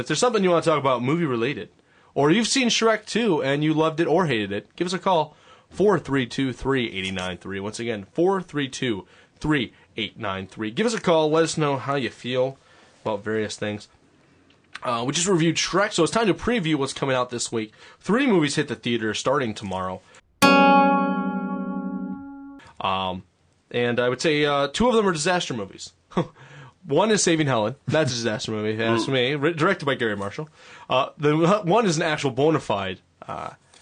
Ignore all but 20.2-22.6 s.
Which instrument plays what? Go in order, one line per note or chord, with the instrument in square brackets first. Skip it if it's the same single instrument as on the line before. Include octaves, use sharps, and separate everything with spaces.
[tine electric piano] F#3 G3 B3 [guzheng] C#4